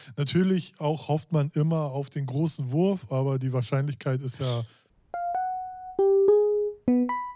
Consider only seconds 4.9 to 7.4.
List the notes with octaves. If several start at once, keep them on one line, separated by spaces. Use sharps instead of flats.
F5
F#5
G4
G#4
B3
B5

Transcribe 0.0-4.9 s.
Natürlich auch hofft man immer auf den großen Wurf, aber die Wahrscheinlichkeit ist ja